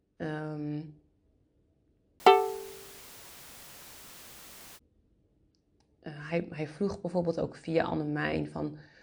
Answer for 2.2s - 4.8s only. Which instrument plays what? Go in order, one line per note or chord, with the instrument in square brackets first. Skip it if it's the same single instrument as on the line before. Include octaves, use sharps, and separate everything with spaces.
[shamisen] G4 A4 F#5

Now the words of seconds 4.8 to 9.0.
hij, hij, vroeg bijvoorbeeld ook via Annemijn van